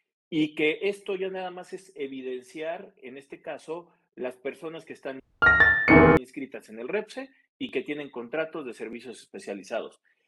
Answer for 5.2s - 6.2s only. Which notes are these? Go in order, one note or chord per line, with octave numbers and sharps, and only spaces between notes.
F6 A#6
A6
F1 E2 D#3 C4 C#7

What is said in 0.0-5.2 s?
y que esto ya nada más es evidenciar, en este caso, las personas que están